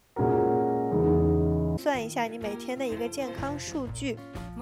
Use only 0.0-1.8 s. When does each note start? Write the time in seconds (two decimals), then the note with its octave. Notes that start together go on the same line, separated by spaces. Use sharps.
0.16 A#2 G#3 C#4 F#4 A#4
0.91 E2 C#3 G#3 D#4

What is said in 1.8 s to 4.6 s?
算一下你每天的一个健康数据，